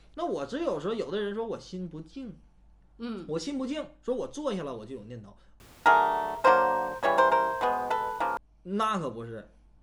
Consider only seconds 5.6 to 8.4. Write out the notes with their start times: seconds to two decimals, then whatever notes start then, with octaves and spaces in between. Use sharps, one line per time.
5.86 D3 F#3 A3 G#4 A#4
6.44 D3 F#3 A#3 A#4 C5
7.03 C#3 E3 G3 C#5
7.18 A#4 C5
7.32 A#4 C5
7.61 B2 G#3 B3
7.90 A4 B4
8.20 C#3 F3 A#3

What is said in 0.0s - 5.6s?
那我只有说，有的人说我心不静，嗯，我心不静，说我坐下了我就有念头，